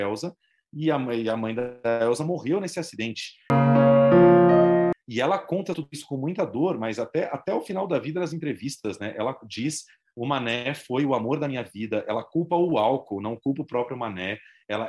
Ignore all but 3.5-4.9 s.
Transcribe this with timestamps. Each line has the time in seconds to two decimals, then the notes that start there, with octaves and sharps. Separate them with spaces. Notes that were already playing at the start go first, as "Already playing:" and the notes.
Already playing: C#3 A#3
3.75 C#4
4.11 F3
4.49 D#5